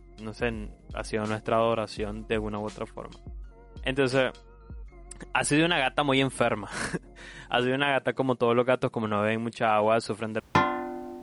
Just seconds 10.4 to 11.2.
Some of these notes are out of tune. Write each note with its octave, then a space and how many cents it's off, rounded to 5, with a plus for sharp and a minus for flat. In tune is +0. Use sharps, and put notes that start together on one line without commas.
B3 +45 D4 +10 F4 +0